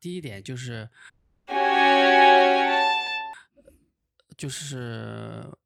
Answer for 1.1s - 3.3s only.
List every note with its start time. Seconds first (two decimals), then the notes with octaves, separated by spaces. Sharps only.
1.52 C#4 F#4 G4 C#5 G#5
2.70 A5